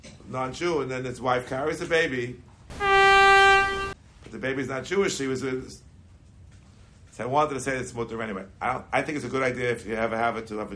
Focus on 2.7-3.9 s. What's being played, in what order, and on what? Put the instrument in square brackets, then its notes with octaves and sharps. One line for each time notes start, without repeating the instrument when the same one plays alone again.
[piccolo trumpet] G4